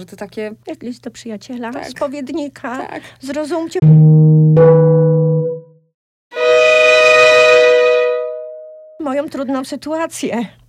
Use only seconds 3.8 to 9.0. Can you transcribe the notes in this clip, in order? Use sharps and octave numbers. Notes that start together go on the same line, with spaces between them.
D#3
B4
B4 D#5